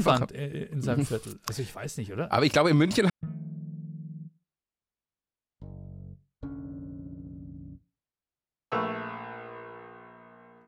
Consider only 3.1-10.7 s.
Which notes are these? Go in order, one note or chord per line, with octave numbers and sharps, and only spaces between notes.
D#3 F3 A3
F#1
F1 A#1 D3 C#4
A#1 A3 B4 C#6 E6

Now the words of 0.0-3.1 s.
fand in seinem Viertel. Also ich weiß nicht, oder? Aber ich glaube, in München